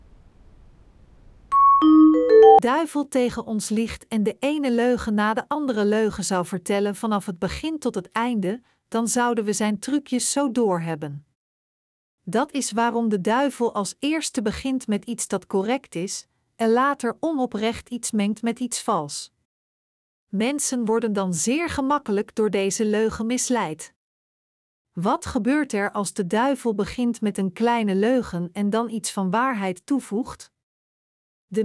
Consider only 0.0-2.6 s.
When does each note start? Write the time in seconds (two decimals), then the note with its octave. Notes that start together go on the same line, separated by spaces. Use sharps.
1.52 C#6
1.82 D#4
2.14 B4
2.30 A4
2.43 G5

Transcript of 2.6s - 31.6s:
duivel tegen ons liegt en de ene leugen na de andere leugen zou vertellen vanaf het begin tot het einde, dan zouden we zijn trucjes zo doorhebben. Dat is waarom de duivel als eerste begint met iets dat correct is, en later onoprecht iets mengt met iets vals. Mensen worden dan zeer gemakkelijk door deze leugen misleid. Wat gebeurt er als de duivel begint met een kleine leugen en dan iets van waarheid toevoegt? De